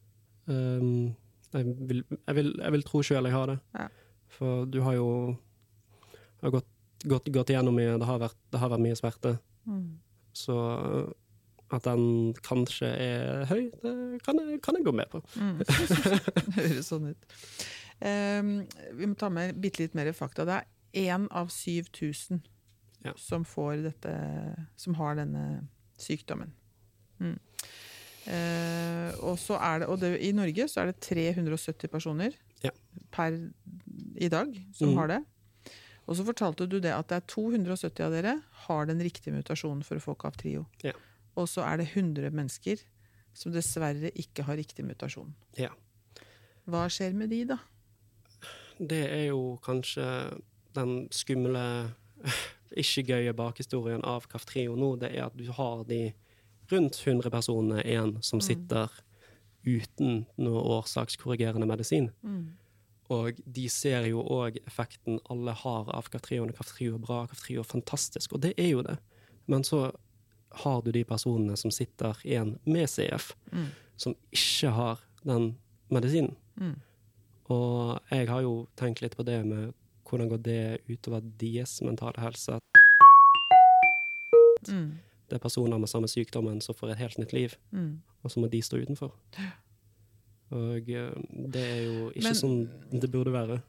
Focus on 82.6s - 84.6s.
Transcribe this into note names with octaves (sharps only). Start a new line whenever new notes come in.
G#6
C#6
F7
F#5
D7
A#4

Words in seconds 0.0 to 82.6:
Um, jeg, vil, jeg, vil, jeg vil tro sjøl jeg har det. Ja. For du har jo har gått, gått, gått igjennom mye, det har vært, det har vært mye smerte. Mm. Så at den kanskje er høy, det kan jeg, kan jeg gå med på. Mm. Det høres sånn ut. Um, vi må ta med bitte litt mer fakta. Det er én av 7000 Ja. som får dette Som har denne sykdommen. Mm. Uh, og så er det, og det, I Norge så er det 370 personer Ja. per i dag som Mm. har det. Og så fortalte du det at det er 270 av dere har den riktige mutasjonen for å få Kaftrio. Ja. Og så er det 100 mennesker som dessverre ikke har riktig mutasjon. ja. Hva skjer med de, da? Det er jo kanskje den skumle, ikke gøye bakhistorien av Kaftrio nå. Det er at du har de rundt 100 personene igjen som sitter uten noe årsakskorrigerende medisin. Og de ser jo òg effekten alle har av Kaftrio. Kaftrio er bra, Kaftrio er fantastisk, og det er jo det. Men så har du de personene som sitter igjen med CF, som ikke har den medisinen. Og jeg har jo tenkt litt på det med hvordan går det utover deres mentale helse.